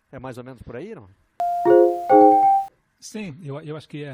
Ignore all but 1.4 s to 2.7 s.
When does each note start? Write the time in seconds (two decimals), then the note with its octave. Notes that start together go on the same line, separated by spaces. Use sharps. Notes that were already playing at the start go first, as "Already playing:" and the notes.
Already playing: F5
1.65 F4 G#4 C5
2.10 D#4 G#4 C5 G5
2.21 G5
2.32 G5
2.43 G5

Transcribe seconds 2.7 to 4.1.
Sim, eu, eu acho que é.